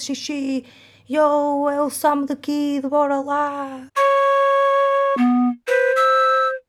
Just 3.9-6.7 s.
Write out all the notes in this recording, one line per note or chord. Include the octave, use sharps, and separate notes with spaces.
C#5 C#6
B3
B4 C5
E6